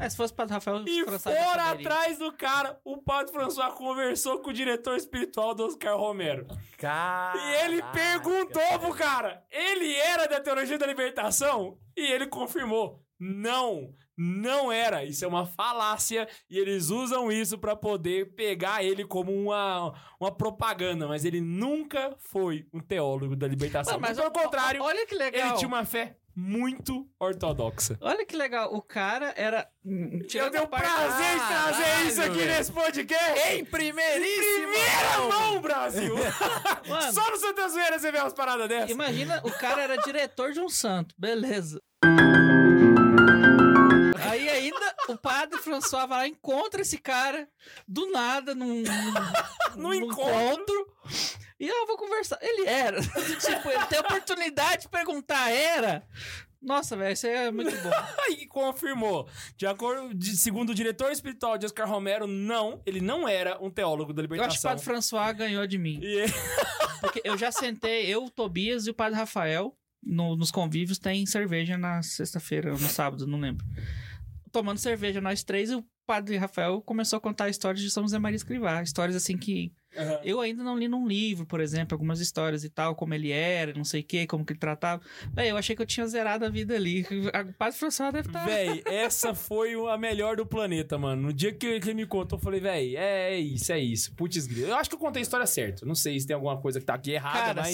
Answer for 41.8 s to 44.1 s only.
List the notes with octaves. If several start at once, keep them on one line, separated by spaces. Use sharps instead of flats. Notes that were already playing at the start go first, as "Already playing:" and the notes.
E3 G6
C3 G#6
E3 G6
C3
F3
A#2
F3 E6
A#2
F6
F3 G6
C3 G6
F3 E6
C3 C#6
F3 G#6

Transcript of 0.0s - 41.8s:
É, se fosse o Padre Rafael, E fora atrás do cara, o Padre François conversou com o diretor espiritual do Oscar Romero. E ele perguntou pro cara, ele era da teologia da libertação? E ele confirmou, não, não era. Isso é uma falácia e eles usam isso pra poder pegar ele como uma, uma propaganda, mas ele nunca foi um teólogo da libertação. Não, mas pelo ó, contrário, Olha que legal. ele tinha uma fé muito ortodoxa. Olha que legal. O cara era. Eu a parte- prazer em trazer Caralho, isso aqui velho. nesse podcast. Em primeiríssima Primeira mão, Brasil! Mano. Só no Santa Zoeira você vê umas paradas dessas. Imagina, o cara era diretor de um santo, beleza.